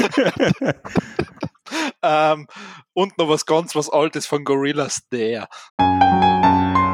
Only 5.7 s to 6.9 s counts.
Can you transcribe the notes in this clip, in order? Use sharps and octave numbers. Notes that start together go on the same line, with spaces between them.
F#2 G#5
G5
F#3
G#5
F#2 A5
C6